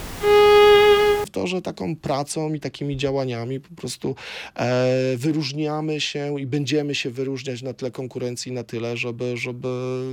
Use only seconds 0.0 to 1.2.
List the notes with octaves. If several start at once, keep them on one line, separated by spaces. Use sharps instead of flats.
G#4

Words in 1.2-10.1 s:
w to, że taką pracą i takimi działaniami po prostu e, wyróżniamy się i będziemy się wyróżniać na tle konkurencji na tyle, żeby, żeby